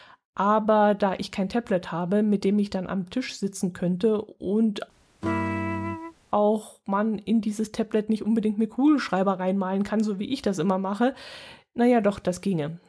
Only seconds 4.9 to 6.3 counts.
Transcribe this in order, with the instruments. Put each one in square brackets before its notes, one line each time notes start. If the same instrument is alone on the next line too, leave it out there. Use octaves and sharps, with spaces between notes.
[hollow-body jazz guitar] G2 A#3 [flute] E4